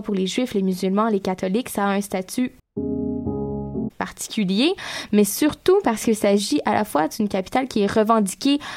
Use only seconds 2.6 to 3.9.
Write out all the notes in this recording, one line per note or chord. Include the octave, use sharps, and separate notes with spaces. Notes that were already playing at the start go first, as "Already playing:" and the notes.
E2 C#3 G#3
C#2 C#3 G#3 C#4 G#4
C3 F#3 A3